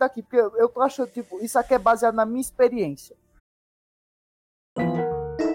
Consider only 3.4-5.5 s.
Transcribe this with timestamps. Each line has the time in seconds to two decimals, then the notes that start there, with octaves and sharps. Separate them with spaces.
4.76 E3 F3 B3 B4 B6
4.96 A#4 F#5
5.11 D2
5.39 D#4 E4 A4